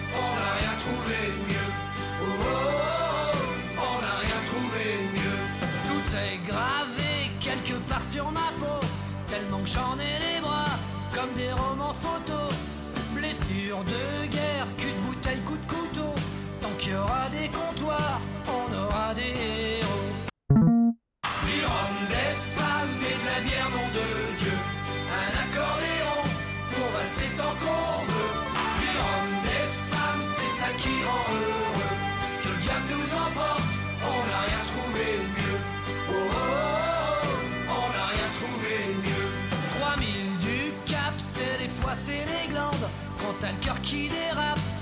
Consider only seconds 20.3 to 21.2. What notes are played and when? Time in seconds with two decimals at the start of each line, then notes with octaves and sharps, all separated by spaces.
20.50 C#3
20.56 A3
20.61 E3
20.67 A#3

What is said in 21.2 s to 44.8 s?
Du des femmes et de la bière, nom de Dieu. Un accordéon pour valser tant qu'on veut. Du des femmes, c'est ça qui rend heureux. Que le diable nous emporte, on n'a rien trouvé c'est les glandes. Quand t'as le cœur qui dérape